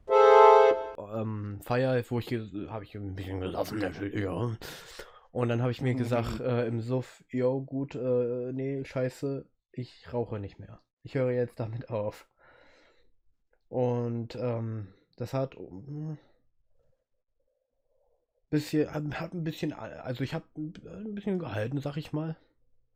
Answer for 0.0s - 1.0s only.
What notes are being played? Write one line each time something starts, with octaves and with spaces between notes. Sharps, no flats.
G#4 A4 C5 E5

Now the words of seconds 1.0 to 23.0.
ähm, Feier, wo ich habe ich ein bisschen gelassen, ja. Und dann habe ich mir gesagt mhm. äh, im Suff, yo, gut, äh, nee, scheiße, ich rauche nicht mehr. Ich höre jetzt damit auf. Und ähm, das hat um, bisschen, hat ein bisschen, also ich habe ein bisschen gehalten, sag ich mal.